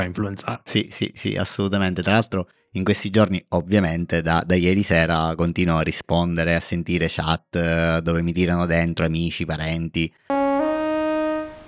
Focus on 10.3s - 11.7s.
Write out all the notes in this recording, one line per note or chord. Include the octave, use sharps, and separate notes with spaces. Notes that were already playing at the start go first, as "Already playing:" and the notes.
Already playing: C#4
D#4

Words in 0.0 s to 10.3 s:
influenzare. Sì, sì, sì, assolutamente. Tra l'altro, in questi giorni, ovviamente, da, da ieri sera continuo a rispondere, a sentire chat eh, dove mi tirano dentro amici, parenti,